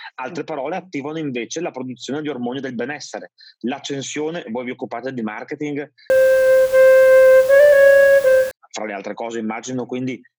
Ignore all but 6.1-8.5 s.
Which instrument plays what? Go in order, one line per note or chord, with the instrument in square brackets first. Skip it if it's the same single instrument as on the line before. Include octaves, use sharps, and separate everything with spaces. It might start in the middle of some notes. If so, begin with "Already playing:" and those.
Already playing: [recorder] C5
C5
C#5
D5
C#5
C5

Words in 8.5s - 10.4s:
fra le altre cose immagino, quindi